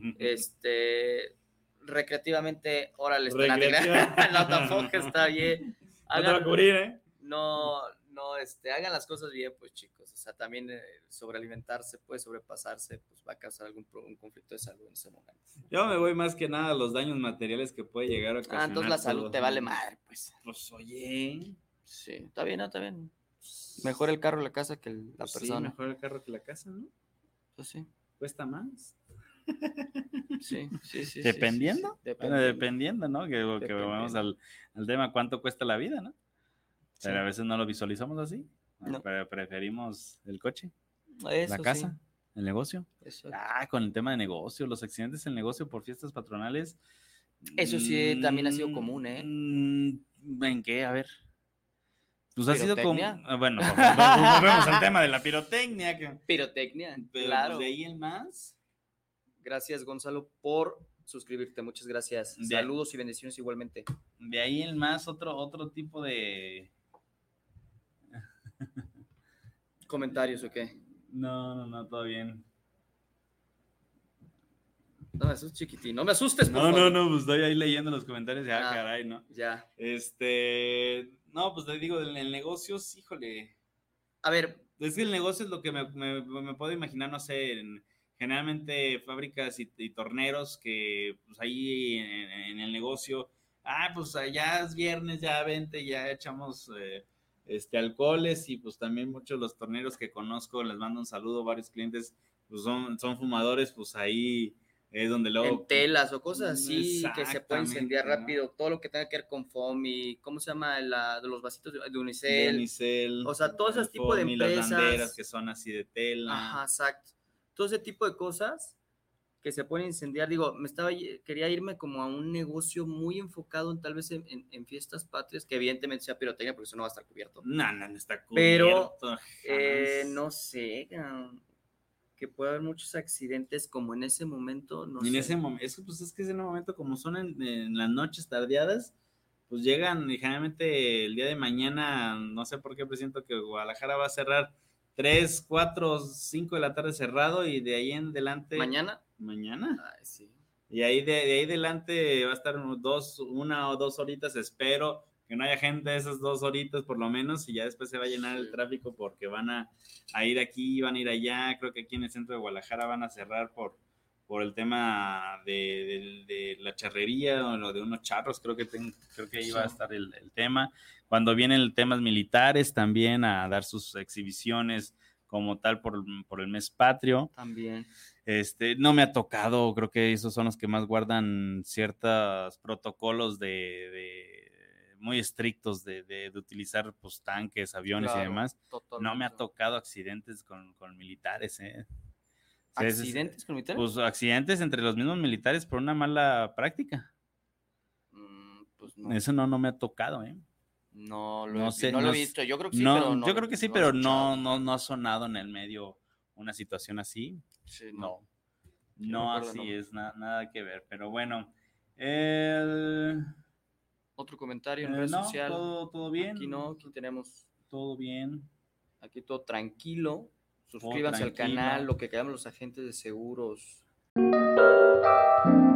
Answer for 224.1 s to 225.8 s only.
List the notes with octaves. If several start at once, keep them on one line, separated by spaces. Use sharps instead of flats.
A#3 F#4
D#5
G4 A#4 B4 C#5 E5 F6
D#5 E5 G5 D6 E6
F3 A#3 C4 D4